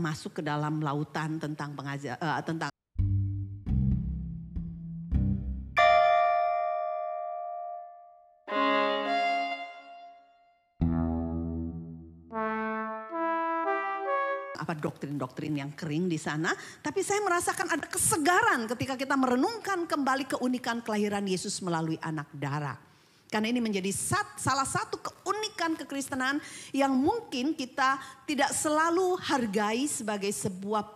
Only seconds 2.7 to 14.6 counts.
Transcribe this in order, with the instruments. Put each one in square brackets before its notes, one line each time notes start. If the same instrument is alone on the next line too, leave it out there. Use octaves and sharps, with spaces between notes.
[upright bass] G2
D1 C2
E3
E3
C2 G2
[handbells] D#5 F5 D6 A6 D7
[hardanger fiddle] G#3 C#4
F5
[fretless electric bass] E2
[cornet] A3
E4
G4
C#5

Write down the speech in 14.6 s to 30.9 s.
apa doktrin-doktrin yang kering di sana, tapi saya merasakan ada kesegaran ketika kita merenungkan kembali keunikan kelahiran Yesus melalui anak darah. Karena ini menjadi sat, salah satu keunikan kekristenan yang mungkin kita tidak selalu hargai sebagai sebuah